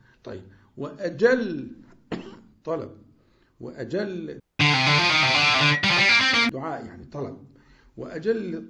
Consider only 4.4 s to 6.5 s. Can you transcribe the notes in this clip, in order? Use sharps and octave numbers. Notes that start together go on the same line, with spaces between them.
D3
C3
D3
F3
D#3
C3
D3
C3
D3
G3
F3
G3
A#3
C4
A#3